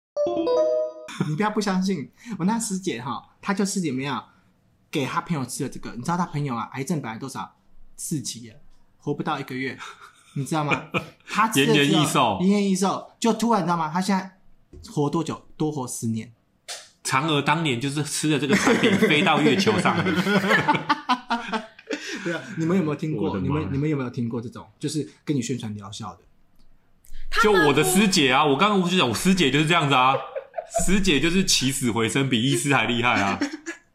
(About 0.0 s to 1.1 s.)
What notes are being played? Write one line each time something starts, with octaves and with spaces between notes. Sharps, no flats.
D5
F4
E4
B4
D#5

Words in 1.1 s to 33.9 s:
你不要不相信，我那师姐哈，她就是怎么样，给她朋友吃了这个，你知道她朋友啊，癌症本来多少四期，活不到一个月，你知道吗？她延年益寿，延年益寿，就突然你知道吗？她现在活多久？多活十年。嫦娥当年就是吃了这个产品，飞到月球上。对啊，你们有没有听过？你们你们有没有听过这种，就是跟你宣传疗效的？就我的师姐啊，我刚刚不是讲，我师姐就是这样子啊，师姐就是起死回生，比医师还厉害啊。